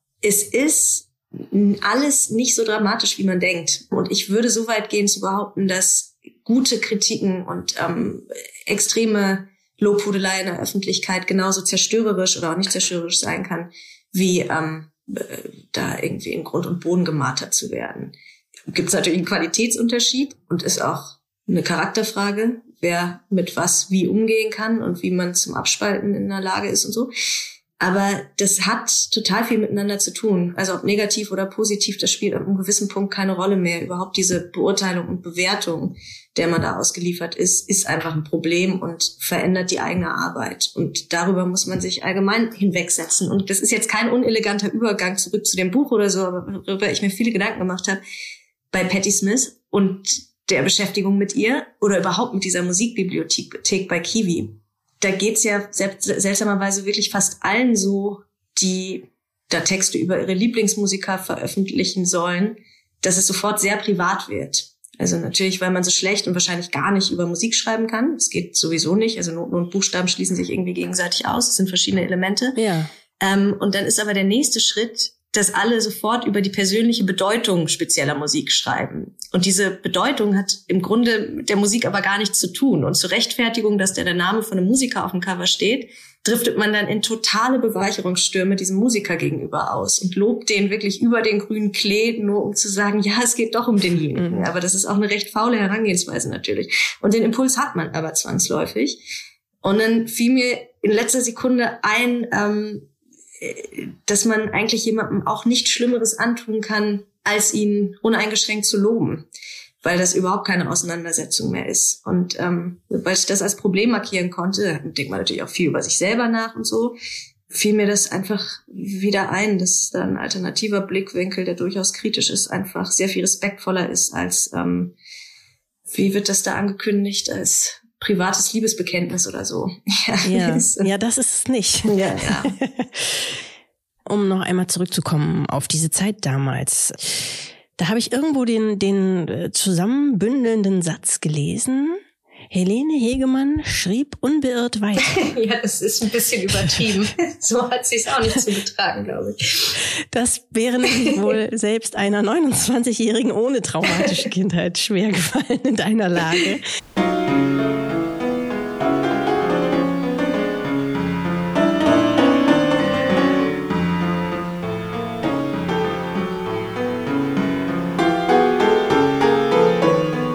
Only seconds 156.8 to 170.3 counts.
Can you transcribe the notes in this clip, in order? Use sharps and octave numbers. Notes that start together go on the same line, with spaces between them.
F#3 D#4 F4
C#3
A3
E3
B3
G#3
C#3 E4 F#4
F4 G4
G#3
F#4 G#4
F3
C4 D4
C4
F3 C#4
B3
C4 D4
G#3
C#3
F2
F3
G3 D4 E4
D#4
A#2 D4 E4
B3 C#4 D#4
D#3 C4 D4
C4 D4
G2
C4
F#3
C#4
D3
F2
F3
F3
A2
A#3
C#3 C#4 D#4
F2
G4 A4
F3
F#3
A2
B3
C#3
F#2
F3
E3 F4 G4
B3 F#4 G#4
G#3 G4 A4
C#3 G4 A4
A#3 G#4 A#4
F3 A4 B4
D#3 B4 C#5
B3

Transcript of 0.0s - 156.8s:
es ist alles nicht so dramatisch, wie man denkt. Und ich würde so weit gehen zu behaupten, dass gute Kritiken und ähm, extreme Lobhudelei in der Öffentlichkeit genauso zerstörerisch oder auch nicht zerstörerisch sein kann, wie ähm, äh, da irgendwie in Grund und Boden gemartert zu werden. Gibt es natürlich einen Qualitätsunterschied und ist auch eine Charakterfrage, wer mit was wie umgehen kann und wie man zum Abspalten in der Lage ist und so. Aber das hat total viel miteinander zu tun. Also ob negativ oder positiv, das spielt an einem gewissen Punkt keine Rolle mehr. Überhaupt diese Beurteilung und Bewertung, der man da ausgeliefert ist, ist einfach ein Problem und verändert die eigene Arbeit. Und darüber muss man sich allgemein hinwegsetzen. Und das ist jetzt kein uneleganter Übergang zurück zu dem Buch oder so, aber worüber ich mir viele Gedanken gemacht habe, bei Patti Smith und der Beschäftigung mit ihr oder überhaupt mit dieser Musikbibliothek bei Kiwi da geht's ja seltsamerweise wirklich fast allen so, die da Texte über ihre Lieblingsmusiker veröffentlichen sollen, dass es sofort sehr privat wird. Also natürlich, weil man so schlecht und wahrscheinlich gar nicht über Musik schreiben kann. Es geht sowieso nicht. Also Noten und Buchstaben schließen sich irgendwie gegenseitig aus. Es sind verschiedene Elemente. Ja. Ähm, und dann ist aber der nächste Schritt, dass alle sofort über die persönliche Bedeutung spezieller Musik schreiben. Und diese Bedeutung hat im Grunde mit der Musik aber gar nichts zu tun. Und zur Rechtfertigung, dass der, der Name von einem Musiker auf dem Cover steht, driftet man dann in totale Beweicherungsstürme diesem Musiker gegenüber aus und lobt den wirklich über den grünen Klee, nur um zu sagen, ja, es geht doch um denjenigen. Mhm. Aber das ist auch eine recht faule Herangehensweise natürlich. Und den Impuls hat man aber zwangsläufig. Und dann fiel mir in letzter Sekunde ein, ähm, dass man eigentlich jemandem auch nichts Schlimmeres antun kann, als ihn uneingeschränkt zu loben, weil das überhaupt keine Auseinandersetzung mehr ist. Und ähm, weil ich das als Problem markieren konnte, denkt man natürlich auch viel über sich selber nach und so, fiel mir das einfach wieder ein, dass da ein alternativer Blickwinkel, der durchaus kritisch ist, einfach sehr viel respektvoller ist als, ähm, wie wird das da angekündigt, als privates Liebesbekenntnis oder so. Ja, ja, ja das ist es nicht. Ja, ja. um noch einmal zurückzukommen auf diese Zeit damals. Da habe ich irgendwo den, den äh, zusammenbündelnden Satz gelesen. Helene Hegemann schrieb unbeirrt weiter. ja, das ist ein bisschen übertrieben. so hat sie es auch nicht zugetragen, glaube ich. Das wäre nämlich wohl selbst einer 29-Jährigen ohne traumatische Kindheit schwer gefallen in deiner Lage,